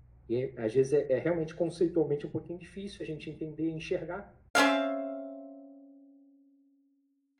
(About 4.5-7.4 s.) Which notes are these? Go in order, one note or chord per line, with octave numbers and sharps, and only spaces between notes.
C4 C#4 E5 F5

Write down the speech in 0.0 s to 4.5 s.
E às vezes é, é realmente conceitualmente um pouquinho difícil a gente entender e enxergar.